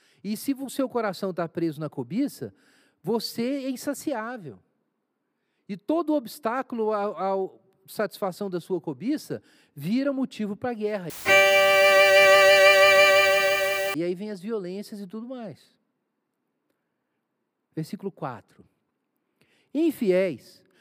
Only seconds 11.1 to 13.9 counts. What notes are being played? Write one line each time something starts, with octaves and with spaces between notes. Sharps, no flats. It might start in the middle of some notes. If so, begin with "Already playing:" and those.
G4 D5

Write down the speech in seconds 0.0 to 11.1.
E se o seu coração está preso na cobiça, você é insaciável. E todo obstáculo à, satisfação da sua cobiça vira motivo para a guerra.